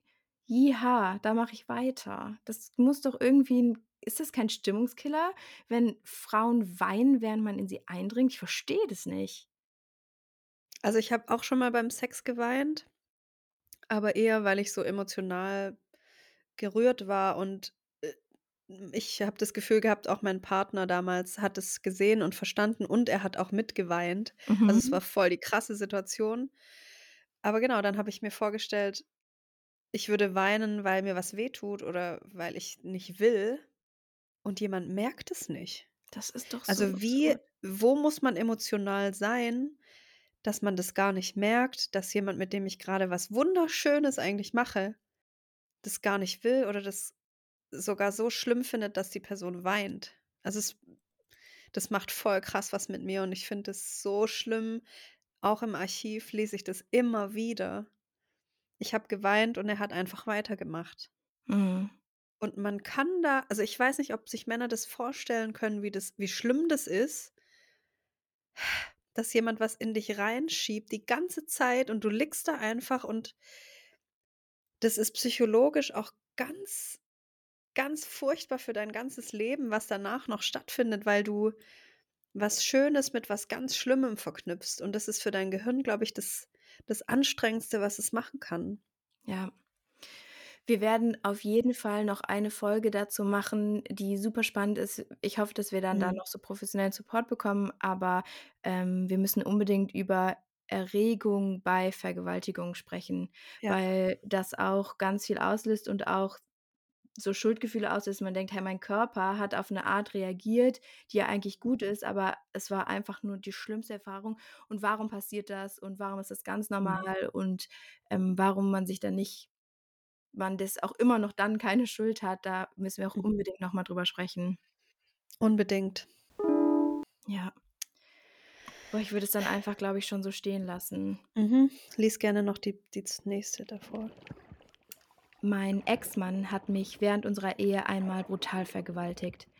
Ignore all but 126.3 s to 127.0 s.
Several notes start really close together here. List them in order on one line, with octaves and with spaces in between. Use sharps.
G#4 E4 D4